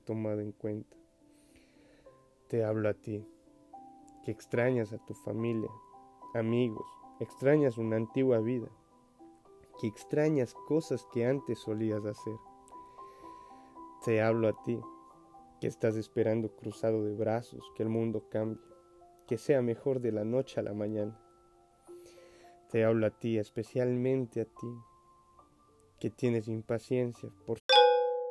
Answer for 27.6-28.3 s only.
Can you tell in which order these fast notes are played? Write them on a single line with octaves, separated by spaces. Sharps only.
C5 G#5 B4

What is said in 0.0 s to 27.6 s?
tomado en cuenta. Te hablo a ti, que extrañas a tu familia, amigos, extrañas una antigua vida, que extrañas cosas que antes solías hacer. Te hablo a ti, que estás esperando cruzado de brazos que el mundo cambie, que sea mejor de la noche a la mañana. Te hablo a ti, especialmente a ti, que tienes impaciencia por